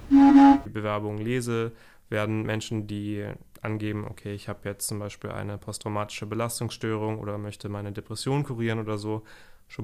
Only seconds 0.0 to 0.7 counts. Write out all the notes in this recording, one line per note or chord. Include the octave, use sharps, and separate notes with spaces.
C#4
C#4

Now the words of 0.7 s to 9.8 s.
Bewerbung lese, werden Menschen, die angeben, okay, ich habe jetzt zum Beispiel eine posttraumatische Belastungsstörung oder möchte meine Depression kurieren oder so, schon